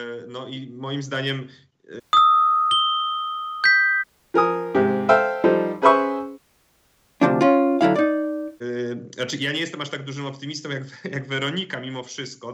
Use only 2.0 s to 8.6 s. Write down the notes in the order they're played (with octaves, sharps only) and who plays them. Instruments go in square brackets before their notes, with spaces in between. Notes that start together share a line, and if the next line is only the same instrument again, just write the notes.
[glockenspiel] D#6 E6
G7
G6 B6
[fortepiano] F3 A#4 G#5 D#6
G#2 C3 G4
A4 C5 E5 F5 G5
F3 G3 D#4 A4 C5
C#4 G#4 B4 C5 E5 C#6
[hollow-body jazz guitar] D2 C3 F3 D4
C#4 F4
D3 F#3 E4 F5
D#4 D5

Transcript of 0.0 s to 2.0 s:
No i moim zdaniem